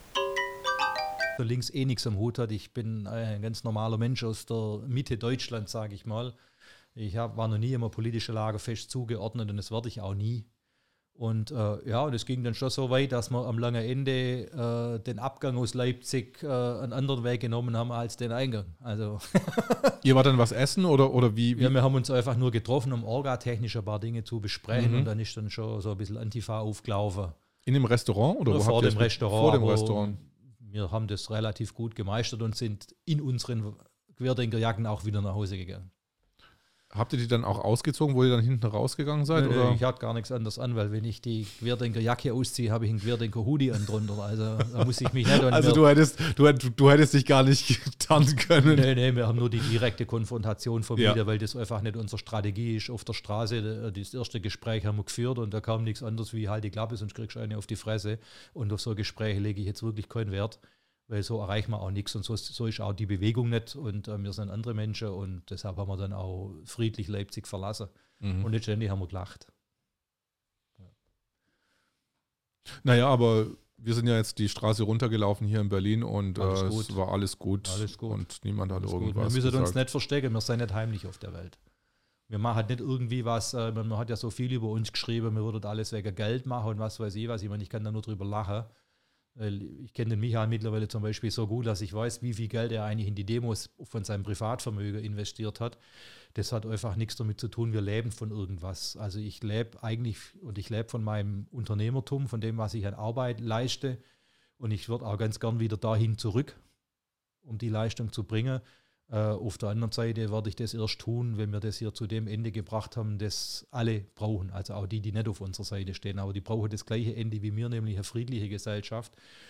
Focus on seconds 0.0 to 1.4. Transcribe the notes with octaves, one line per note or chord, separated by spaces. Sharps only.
G4 C#5 B5 C6 F#7
B5 A#6 B6
C5 B5 D6 G6
G#5 A5 B5 D6 D#6 G6
D#5 G5
E5 G6 A#6 D7